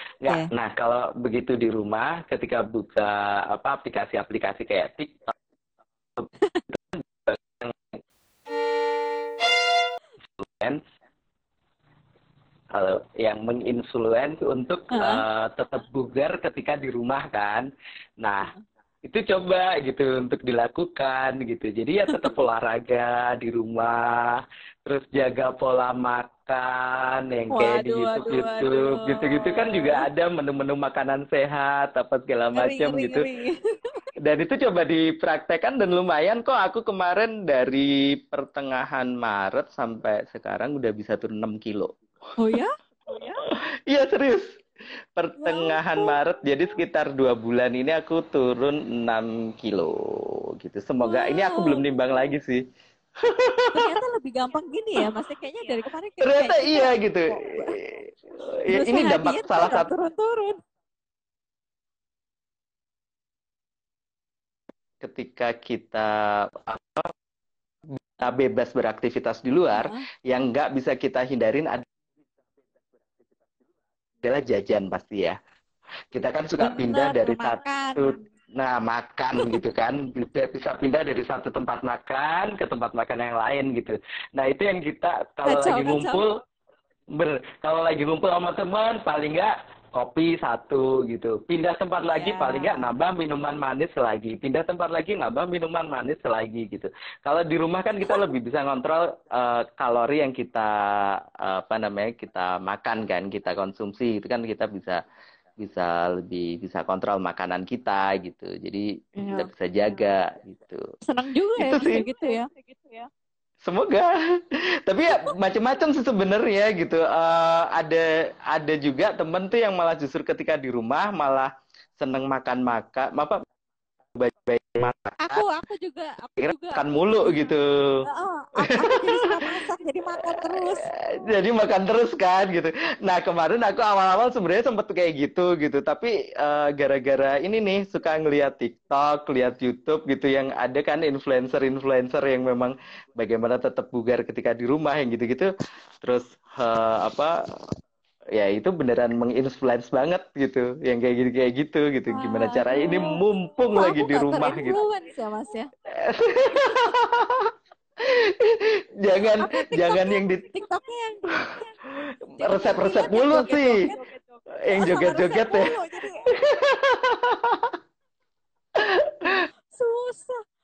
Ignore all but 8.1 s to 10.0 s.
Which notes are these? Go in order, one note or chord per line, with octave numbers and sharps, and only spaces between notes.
D4 A#4
B4 F5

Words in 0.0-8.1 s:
Ya, okay. nah kalau begitu di rumah ketika buka apa aplikasi-aplikasi kayak TikTok